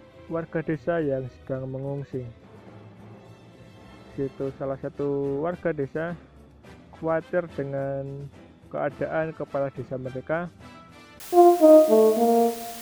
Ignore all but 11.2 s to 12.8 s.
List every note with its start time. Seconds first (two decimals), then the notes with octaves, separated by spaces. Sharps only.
11.33 F4
11.61 D#4
11.90 A3
12.17 A#3